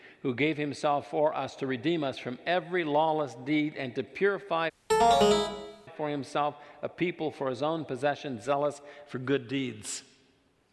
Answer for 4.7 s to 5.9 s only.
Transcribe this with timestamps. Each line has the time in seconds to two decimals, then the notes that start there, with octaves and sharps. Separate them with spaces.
4.90 A4
5.01 A#3
5.11 C#4
5.21 G#3
5.31 E4